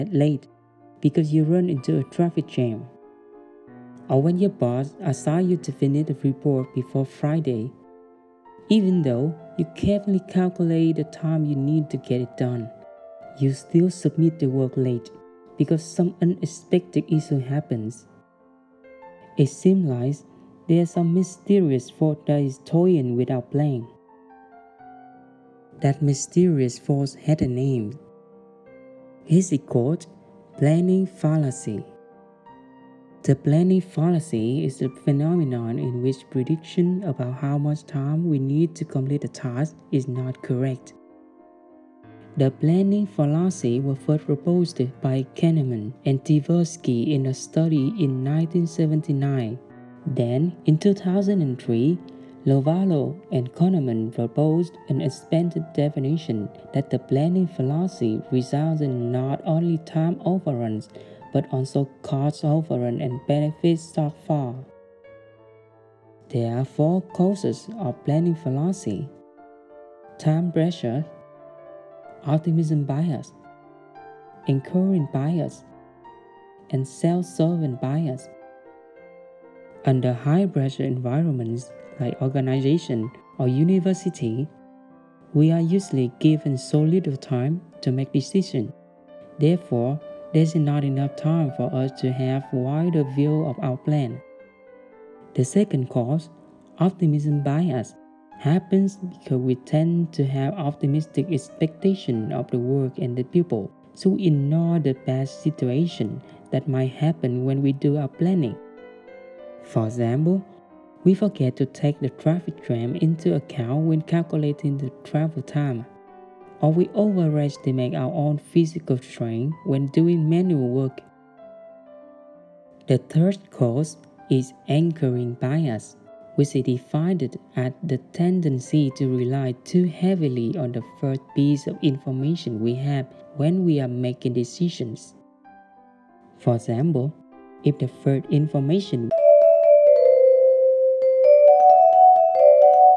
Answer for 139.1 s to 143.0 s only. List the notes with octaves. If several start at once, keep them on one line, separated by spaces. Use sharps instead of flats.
E5
D5
E5
D5
C5
B4
C5
C5
D5
F#5
F#5
E5
F#5
E5
C5
D5
F#5
F#5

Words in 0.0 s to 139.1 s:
late because you run into a traffic jam. Or when your boss assigns you to finish the report before Friday, even though you carefully calculate the time you need to get it done, you still submit the work late because some unexpected issue happens. It seems like there's some mysterious force that is toying with our plan. That mysterious force had a name. Is it called planning fallacy? The planning fallacy is a phenomenon in which prediction about how much time we need to complete a task is not correct. The planning fallacy was first proposed by Kahneman and Tversky in a study in 1979. Then, in 2003, Lovallo and Kahneman proposed an expanded definition that the planning fallacy results in not only time overruns but also cost overrun and benefits shortfall. There are four causes of planning fallacy time pressure, optimism bias, anchoring bias, and self-serving bias. Under high-pressure environments like organization or university, we are usually given so little time to make decisions. Therefore, there's not enough time for us to have wider view of our plan. The second cause, optimism bias, happens because we tend to have optimistic expectation of the work and the people, so we ignore the bad situation that might happen when we do our planning. For example, we forget to take the traffic jam into account when calculating the travel time, or we overestimate our own physical strength when doing manual work. The third cause is anchoring bias which is defined as the tendency to rely too heavily on the first piece of information we have when we are making decisions. For example, if the first information